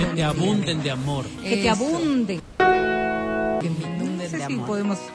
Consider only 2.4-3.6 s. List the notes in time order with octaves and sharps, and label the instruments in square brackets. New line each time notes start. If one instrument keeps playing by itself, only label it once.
[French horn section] A2 E3 A3 [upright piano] F#4